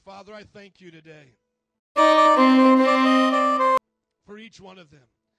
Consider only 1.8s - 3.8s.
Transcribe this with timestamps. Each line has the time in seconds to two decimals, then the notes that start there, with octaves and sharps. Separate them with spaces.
1.97 D#4 D5
2.17 D5
2.37 C4 C5
2.58 C5
2.78 C4 C5
2.87 D5
2.94 C5
3.05 D#5
3.32 D5
3.59 C5